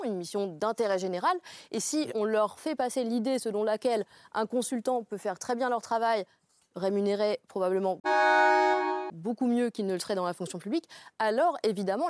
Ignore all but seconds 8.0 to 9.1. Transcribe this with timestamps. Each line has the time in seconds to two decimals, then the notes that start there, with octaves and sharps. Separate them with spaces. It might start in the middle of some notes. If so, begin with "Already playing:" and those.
8.05 D#4 F#4 F#5 G#5